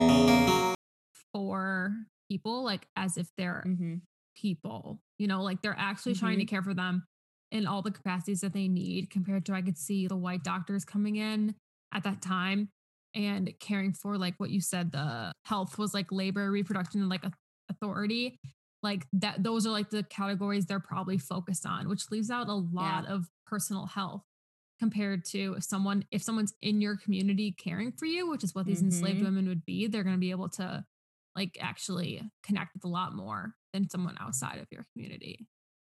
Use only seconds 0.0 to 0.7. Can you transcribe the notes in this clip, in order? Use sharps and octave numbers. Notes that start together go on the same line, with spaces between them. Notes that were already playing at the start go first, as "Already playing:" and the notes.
Already playing: E2 A#5
C#3
A#3
F#3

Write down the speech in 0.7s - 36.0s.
for people, like as if they're mm-hmm. people, you know, like they're actually trying to care for them in all the capacities that they need compared to I could see the white doctors coming in at that time and caring for like what you said the health was like labor reproduction and like authority like that those are like the categories they're probably focused on which leaves out a lot of personal health compared to if someone if someone's in your community caring for you which is what these enslaved Mhm. women would be they're going to be able to like actually connect with a lot more than someone outside of your community